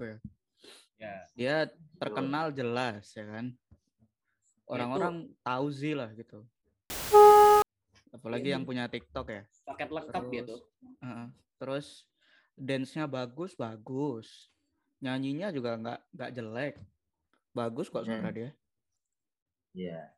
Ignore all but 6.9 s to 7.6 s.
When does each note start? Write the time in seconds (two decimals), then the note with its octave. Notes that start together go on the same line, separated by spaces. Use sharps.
7.13 G#4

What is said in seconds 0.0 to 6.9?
ya. Ya. Dia terkenal jelas ya kan. Orang-orang tahu Z lah gitu.